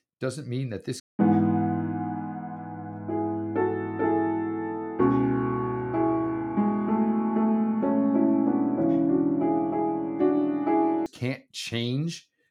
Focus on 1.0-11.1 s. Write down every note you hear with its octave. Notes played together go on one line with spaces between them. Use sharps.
G#2 E3 G#3 B3
E4 G#4
F#4 A4
A4
E4 G#4
C#2 B2
E4 G#4
G#3
A3
A3
A3 C#4
C#4 E4
B3 D4
C#2 C#3 E3 C#4 E4
D4 F#4
E4 G#4
E4 G#4
D4 F#4
E4 G#4